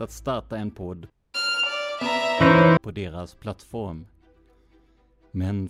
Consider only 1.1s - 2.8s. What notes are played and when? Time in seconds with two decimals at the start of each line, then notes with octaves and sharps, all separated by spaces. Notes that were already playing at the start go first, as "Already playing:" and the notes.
1.34 F6
1.66 D5
2.01 B3 E5 A#5
2.41 E3 C#4 D#4 E4 C5 C#5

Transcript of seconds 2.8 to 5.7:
på deras plattform. Men